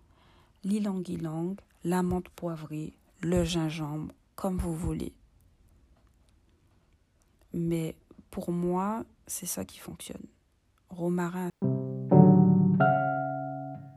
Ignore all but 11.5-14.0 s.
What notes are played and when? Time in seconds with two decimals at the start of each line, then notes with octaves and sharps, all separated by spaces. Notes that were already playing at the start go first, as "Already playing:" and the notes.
11.62 C3 G3
12.12 A2 D3 D#3 F#3 G3
12.80 C#3 C#4 E5 F#5 F6